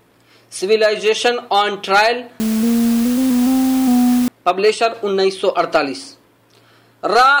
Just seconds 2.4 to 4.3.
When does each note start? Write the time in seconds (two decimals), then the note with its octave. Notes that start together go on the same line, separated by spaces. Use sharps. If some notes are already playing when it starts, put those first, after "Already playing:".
Already playing: A3
2.63 A#3
3.05 B3
3.17 C4
3.30 B3
3.46 C4
3.87 B3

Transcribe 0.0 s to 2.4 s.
सिभिलाइजेसन अन ट्रायल